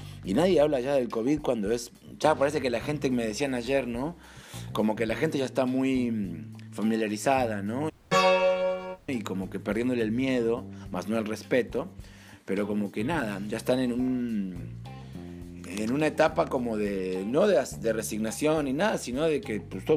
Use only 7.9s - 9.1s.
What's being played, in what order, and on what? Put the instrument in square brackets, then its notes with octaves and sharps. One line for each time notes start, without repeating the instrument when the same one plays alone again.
[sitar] F#3 A#4 C#5